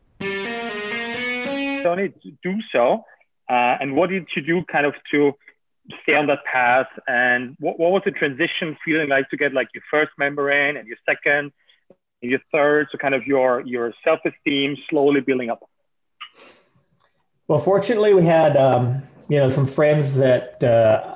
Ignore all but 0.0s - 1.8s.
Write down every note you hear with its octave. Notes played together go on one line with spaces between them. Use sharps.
G3
A#3
G#3
A#3
B3
C#4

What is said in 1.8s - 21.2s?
on it, do so. Uh, and what did you do, kind of, to stay on that path? And what, what was the transition feeling like to get like your first member in and your second? and your third, so kind of your your self esteem slowly building up. Well, fortunately, we had um, you know some friends that uh,